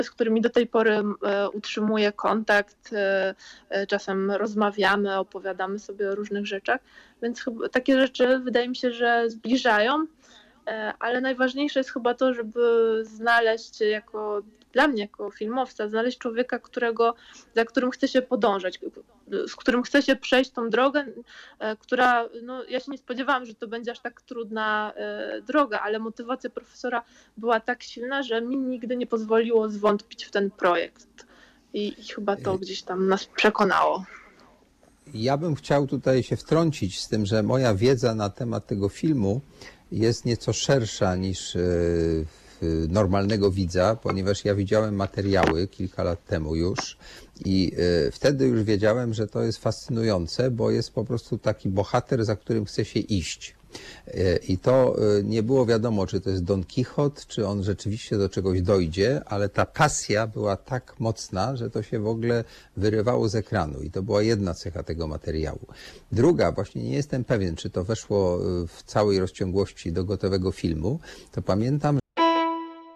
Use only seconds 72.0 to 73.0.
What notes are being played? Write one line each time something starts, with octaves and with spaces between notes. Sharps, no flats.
E4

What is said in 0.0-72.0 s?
z którymi do tej pory e, utrzymuję kontakt, e, e, czasem rozmawiamy, opowiadamy sobie o różnych rzeczach, więc chyba takie rzeczy wydaje mi się, że zbliżają ale najważniejsze jest chyba to, żeby znaleźć jako dla mnie jako filmowca, znaleźć człowieka, którego, za którym chce się podążać, z którym chce się przejść tą drogę, która, no ja się nie spodziewałam, że to będzie aż tak trudna droga, ale motywacja profesora była tak silna, że mi nigdy nie pozwoliło zwątpić w ten projekt. I, i chyba to gdzieś tam nas przekonało. Ja bym chciał tutaj się wtrącić z tym, że moja wiedza na temat tego filmu jest nieco szersza niż normalnego widza, ponieważ ja widziałem materiały kilka lat temu już i wtedy już wiedziałem, że to jest fascynujące, bo jest po prostu taki bohater, za którym chce się iść. I to nie było wiadomo, czy to jest Don Quixote, czy on rzeczywiście do czegoś dojdzie, ale ta pasja była tak mocna, że to się w ogóle wyrywało z ekranu. I to była jedna cecha tego materiału. Druga, właśnie nie jestem pewien, czy to weszło w całej rozciągłości do gotowego filmu, to pamiętam,